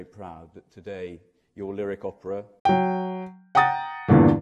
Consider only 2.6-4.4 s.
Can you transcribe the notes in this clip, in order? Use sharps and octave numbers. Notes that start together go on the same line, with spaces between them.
F#3 G5
F#5 G5 A#5 D#6 A6
E2 G2 A#2 D3 E3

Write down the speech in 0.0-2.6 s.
proud that today your lyric opera,